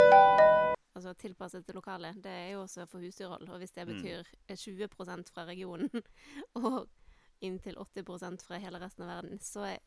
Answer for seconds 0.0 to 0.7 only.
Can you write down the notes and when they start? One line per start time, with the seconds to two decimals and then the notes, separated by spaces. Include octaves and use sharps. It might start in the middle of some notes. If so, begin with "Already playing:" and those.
Already playing: B4 D5
0.12 G5
0.38 D#5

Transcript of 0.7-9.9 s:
altså tilpasset til lokalet. Det er jo også for husdyrhold. Og hvis det Mm. betyr 20% fra regionen og inntil 80% fra hele resten av verden, så